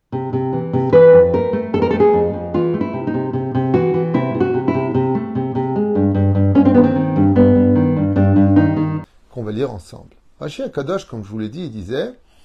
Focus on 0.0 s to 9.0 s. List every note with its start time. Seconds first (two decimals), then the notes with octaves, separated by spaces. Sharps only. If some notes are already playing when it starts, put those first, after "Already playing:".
0.12 C3
0.33 C3
0.53 E3
0.73 C3
0.93 E3 B4
1.12 F2
1.33 A3 A#4
1.53 A3
1.73 F2 A4
1.82 A#4
1.91 A4
1.93 A3
2.00 G#4
2.13 F2
2.33 F2
2.54 E3 F4
2.74 A3
2.81 E4
2.93 C3
3.07 D#4
3.14 C3
3.33 C3
3.55 C3
3.74 E3 F#4
3.94 E3
4.14 C3 E4
4.34 C3
4.40 F#4
4.54 C3
4.68 E4
4.74 C3
4.94 C3
5.15 A3
5.35 C3
5.55 C3
5.76 G#3
5.95 G2
6.15 G2
6.35 G2
6.55 G2 C#4
6.65 C4
6.74 D#3 B3
6.84 C4
6.95 D#3
7.16 G2
7.35 G2 B3
7.55 G2
7.75 D#3
7.96 G2
8.16 G2 D4
8.36 G2
8.56 D#3 D#4
8.76 D#3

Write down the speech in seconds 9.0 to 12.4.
qu'on va lire ensemble. Rashi Akadosh, comme je vous l'ai dit, disait